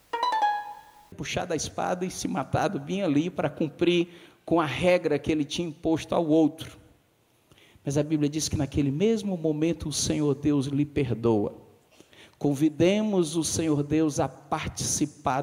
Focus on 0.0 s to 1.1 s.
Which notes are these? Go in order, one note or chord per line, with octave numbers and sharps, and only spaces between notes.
A#4
B5
A5
G#5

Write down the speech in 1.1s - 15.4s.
puxado a espada e se matado bem ali para cumprir com a regra que ele tinha imposto ao outro. Mas a Bíblia diz que naquele mesmo momento o Senhor Deus lhe perdoa. Convidemos o Senhor Deus a participar